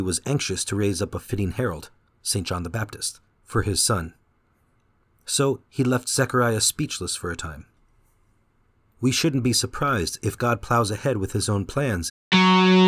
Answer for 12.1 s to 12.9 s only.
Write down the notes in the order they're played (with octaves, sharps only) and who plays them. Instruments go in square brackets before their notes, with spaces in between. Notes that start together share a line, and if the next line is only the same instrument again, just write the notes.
[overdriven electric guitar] F#3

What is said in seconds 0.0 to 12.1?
was anxious to raise up a fitting herald, St. John the Baptist, for his son. So he left Zechariah speechless for a time. We shouldn't be surprised if God plows ahead with his own plans